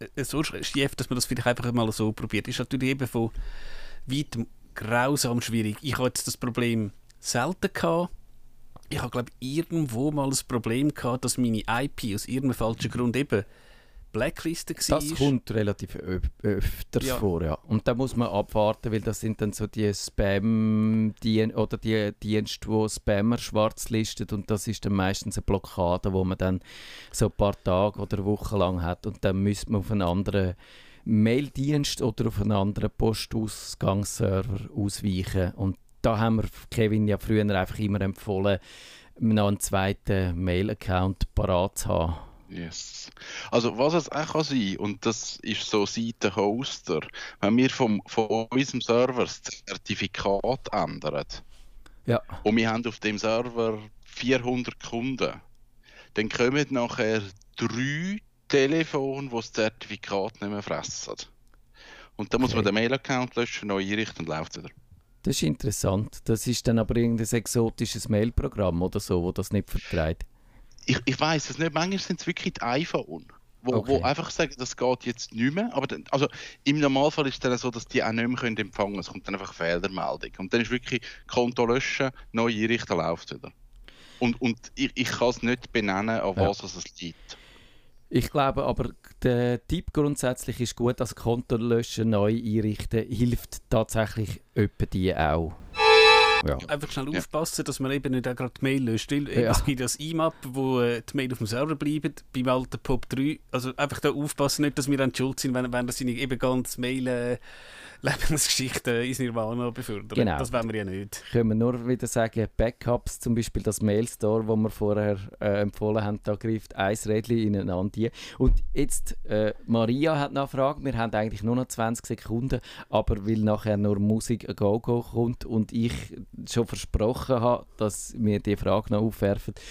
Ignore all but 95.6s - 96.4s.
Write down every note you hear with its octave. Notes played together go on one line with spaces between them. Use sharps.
A4 B4 G#5 D6 E6 A6